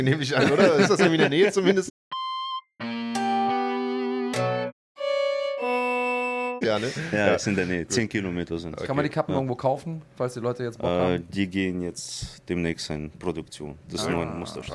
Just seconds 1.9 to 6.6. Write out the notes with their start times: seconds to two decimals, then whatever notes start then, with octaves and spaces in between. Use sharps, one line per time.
2.12 C6
2.80 A#2 A#3
3.15 G4
3.49 B3
4.34 B2 F#3 A4
4.99 C#5 D5
5.60 B3 E7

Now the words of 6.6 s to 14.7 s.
Ja, ne? Ja, ist in der Nähe. 10 Kilometer sind Kann man die Kappen irgendwo kaufen, falls die Leute jetzt Bock äh, haben? Die gehen jetzt demnächst in Produktion. Das ist nur ein Musterstück.